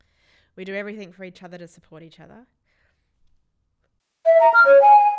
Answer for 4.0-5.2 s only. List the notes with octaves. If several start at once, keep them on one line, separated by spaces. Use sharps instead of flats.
E5
A#5
F6
C#5
G#5
G#5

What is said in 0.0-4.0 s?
we do everything for each other to support each other.